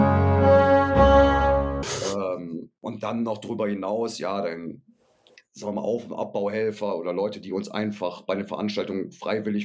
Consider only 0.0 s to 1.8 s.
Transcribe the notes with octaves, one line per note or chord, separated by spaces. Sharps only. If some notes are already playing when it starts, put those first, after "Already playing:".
Already playing: F#2 C#3 G#3
C#4
C#2 C#4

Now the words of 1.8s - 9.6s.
ähm, und dann noch drüber hinaus, ja, dann sagen wir mal, Auf- und Abbauhelfer oder Leute, die uns einfach bei den Veranstaltungen freiwillig